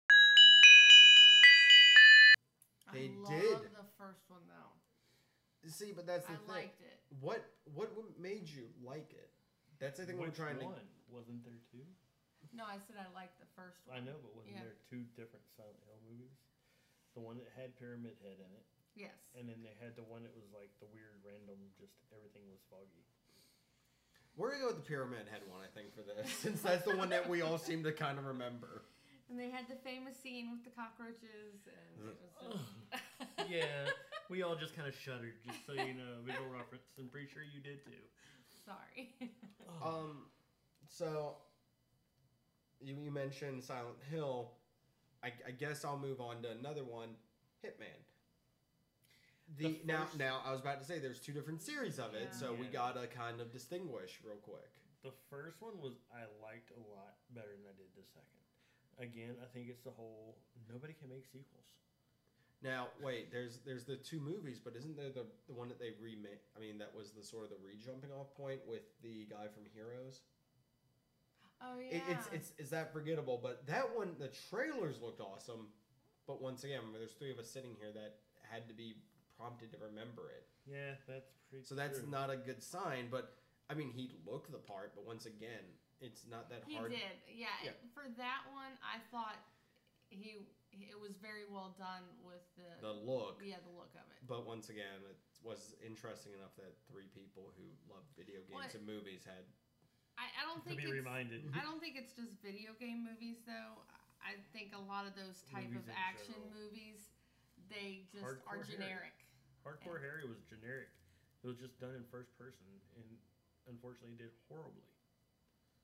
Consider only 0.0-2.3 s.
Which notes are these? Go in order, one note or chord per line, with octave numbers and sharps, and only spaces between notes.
G#6
F#7
D#7
F#7
F#7
B6
F#7
A6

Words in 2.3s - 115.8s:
They I love did. the first one though. See, but that's the I thing. liked it. What what what made you like it? That's I think Which we're trying one? to. Wasn't there two? No, I said I liked the first one. I know, but wasn't Yeah. there two different Silent Hill movies? The one that had Pyramid Head in it, Yes. and then they had the one that was like the weird, random, just everything was foggy. We're gonna go with the Pyramid Head one, I think, for this, since that's the one that we all seem to kind of remember. And they had the famous scene with the cockroaches, and it was just, yeah, we all just kind of shuddered, just so you know, visual reference. I'm pretty sure you did too. sorry. Um, so you, you mentioned Silent Hill. I, I guess I'll move on to another one, Hitman. The, The now first- now I was about to say there's two different series of it, Yeah. so we gotta kind of distinguish real quick. The first one was I liked a lot better than I did the second. Again, I think it's the whole nobody can make sequels. Now wait, there's there's the two movies, but isn't there the, the one that they remade? I mean, that was the sort of the re-jumping off point with the guy from Heroes. oh It, yeah. it's it's is that forgettable? But that one, the trailers looked awesome. But once again, there's three of us sitting here that had to be prompted to remember it. Yeah, that's pretty. So that's true. not a good sign. But I mean, he looked the part. But once again, it's not that he hard. He did. Yeah, Yeah. For that one, I thought he it was very well done with the, The look. yeah the look of it. But once again, it was interesting enough that three people who love video games What? and movies had. I, I don't think to think be it's, reminded. I don't think it's just video game movies though. I think a lot of those type Movies of action general. movies, they just Hardcore are Harry. generic. Hardcore Harry was generic. It was just done in first person, and unfortunately did horribly.